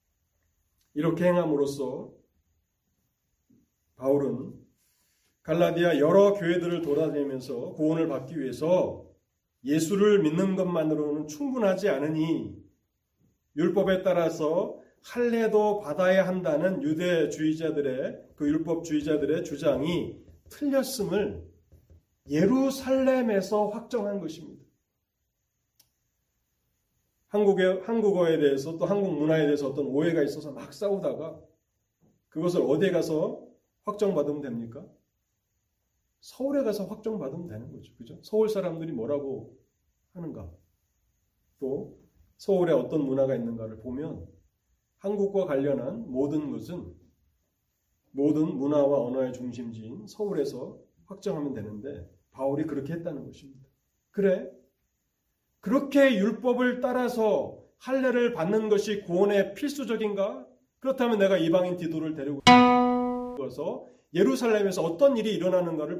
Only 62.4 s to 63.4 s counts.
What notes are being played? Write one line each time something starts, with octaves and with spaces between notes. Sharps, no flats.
B3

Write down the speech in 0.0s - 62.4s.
이렇게 행함으로써 바울은 갈라디아 여러 교회들을 돌아다니면서 구원을 받기 위해서 예수를 믿는 것만으로는 충분하지 않으니 율법에 따라서 할례도 받아야 한다는 유대주의자들의 그 율법주의자들의 주장이 틀렸음을 예루살렘에서 확정한 것입니다. 한국의, 한국어에 대해서 또 한국 문화에 대해서 어떤 오해가 있어서 막 싸우다가 그것을 어디에 가서 확정받으면 됩니까? 서울에 가서 확정받으면 되는 거죠. 그죠? 서울 사람들이 뭐라고 하는가? 또 서울에 어떤 문화가 있는가를 보면 한국과 관련한 모든 것은 모든 문화와 언어의 중심지인 서울에서 확정하면 되는데 바울이 그렇게 했다는 것입니다. 그래? 그렇게 율법을 따라서 할례를 받는 것이 구원의 필수적인가? 그렇다면 내가 이방인 디도를 데리고